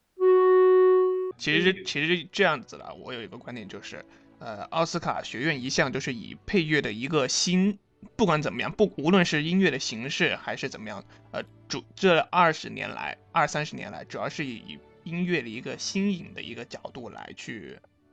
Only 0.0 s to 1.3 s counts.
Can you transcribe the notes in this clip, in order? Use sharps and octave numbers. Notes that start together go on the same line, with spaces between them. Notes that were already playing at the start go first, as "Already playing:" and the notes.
F#4